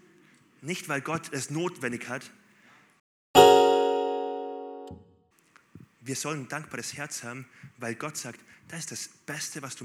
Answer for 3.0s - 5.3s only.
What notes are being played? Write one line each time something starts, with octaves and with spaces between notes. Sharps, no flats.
C#4 F#4 G#4 A#4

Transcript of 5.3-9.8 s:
wir sollen ein dankbares Herz haben, weil Gott sagt, das ist das Beste, was du